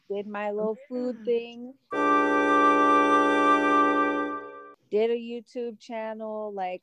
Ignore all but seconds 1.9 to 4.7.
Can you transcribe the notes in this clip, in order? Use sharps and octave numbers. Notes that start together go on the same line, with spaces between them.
C#2 D4 G4 D6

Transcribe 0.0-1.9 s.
did my little food thing